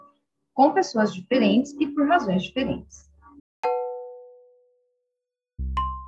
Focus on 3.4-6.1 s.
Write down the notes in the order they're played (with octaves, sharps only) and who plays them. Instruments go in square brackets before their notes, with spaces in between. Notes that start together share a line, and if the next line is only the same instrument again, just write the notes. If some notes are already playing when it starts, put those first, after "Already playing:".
[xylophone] B4 F#5 A5
[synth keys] C2
[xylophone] C6